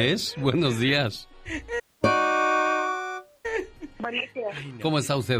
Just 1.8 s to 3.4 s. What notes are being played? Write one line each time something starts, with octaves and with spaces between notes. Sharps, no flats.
D#4 F#4 D5 C#6 D6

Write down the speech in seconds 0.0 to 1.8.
es? Buenos días.